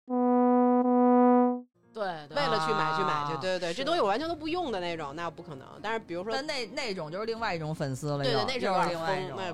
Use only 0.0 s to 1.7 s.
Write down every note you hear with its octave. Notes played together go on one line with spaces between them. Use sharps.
B3
B3